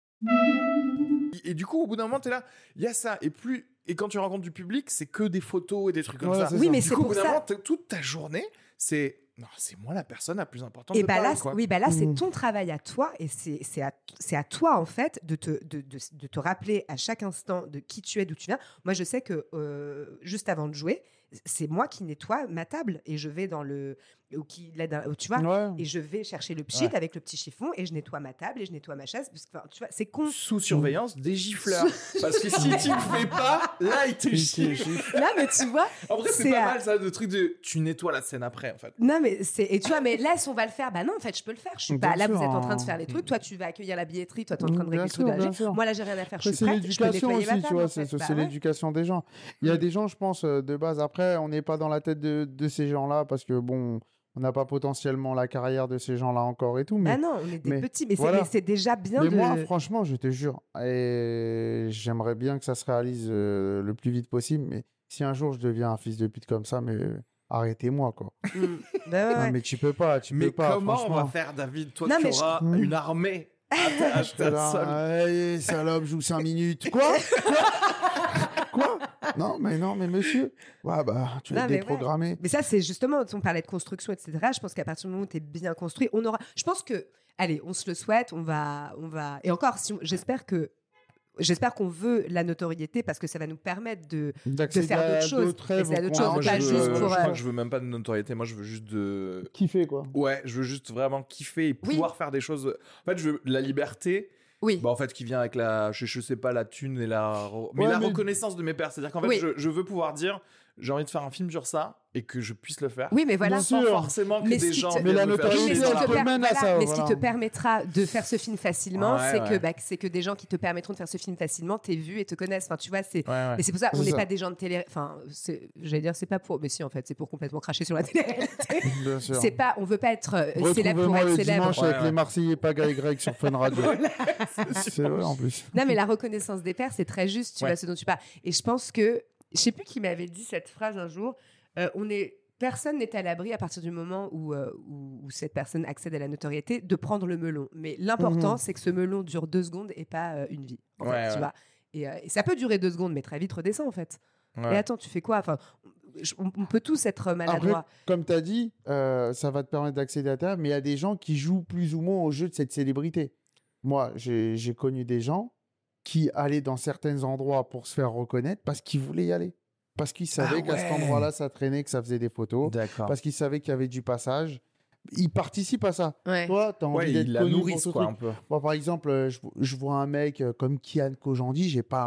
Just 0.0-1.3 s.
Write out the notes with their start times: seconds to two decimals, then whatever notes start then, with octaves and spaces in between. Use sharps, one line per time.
0.22 A3
0.29 B3 E5
0.46 D4
0.52 C4
0.74 D4
0.85 C4
0.98 D4
1.09 D4